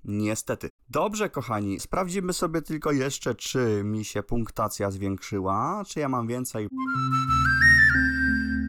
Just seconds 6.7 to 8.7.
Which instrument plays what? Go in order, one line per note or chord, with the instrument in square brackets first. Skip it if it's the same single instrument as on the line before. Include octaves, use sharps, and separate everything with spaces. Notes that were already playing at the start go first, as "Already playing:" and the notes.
Already playing: [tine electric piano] C4
[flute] C6
F6
[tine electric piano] C3 [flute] E6
[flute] E6
[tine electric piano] D2 [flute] E6
[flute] G6
[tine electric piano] D2 [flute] A#6
[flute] A6
F6
[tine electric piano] C4 [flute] G6
[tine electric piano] A3